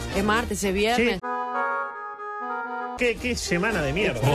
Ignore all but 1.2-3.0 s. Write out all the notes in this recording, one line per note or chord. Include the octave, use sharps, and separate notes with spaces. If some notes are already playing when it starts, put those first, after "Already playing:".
B3 G#4 B4
G#4
A#4 C#5
G#4
G#4
G#4
B3
A#4
B3 A#4
G#4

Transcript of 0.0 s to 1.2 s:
es martes, es viernes.